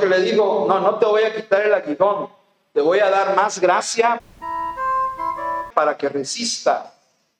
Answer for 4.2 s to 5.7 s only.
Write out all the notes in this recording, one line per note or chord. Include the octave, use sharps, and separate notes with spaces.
E4 A#5
C5
E4 C6
E4 C#5 D5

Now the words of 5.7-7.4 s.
para que resista,